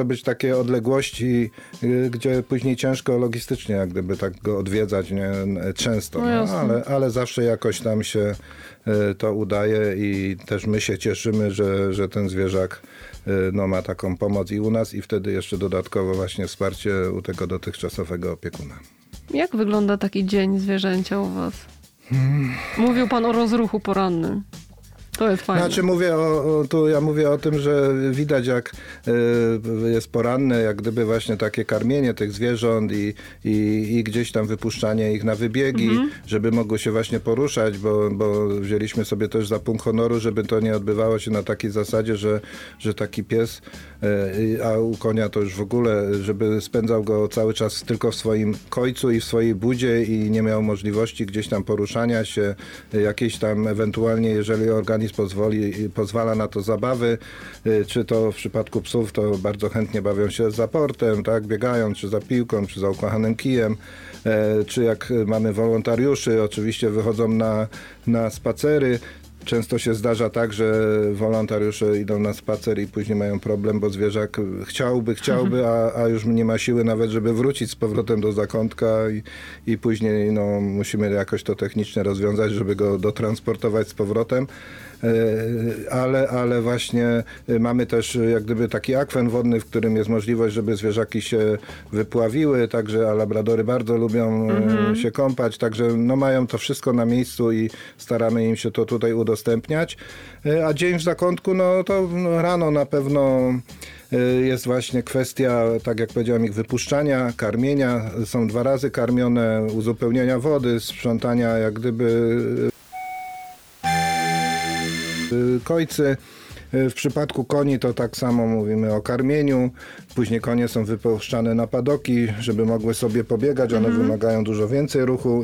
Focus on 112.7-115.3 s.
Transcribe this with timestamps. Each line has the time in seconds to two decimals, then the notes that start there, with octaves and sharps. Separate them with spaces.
112.92 F#5
113.83 E2 G5 A6 C7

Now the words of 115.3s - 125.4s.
kojcy. W przypadku koni to tak samo mówimy o karmieniu. Później konie są wypuszczane na padoki, żeby mogły sobie pobiegać. One wymagają dużo więcej ruchu.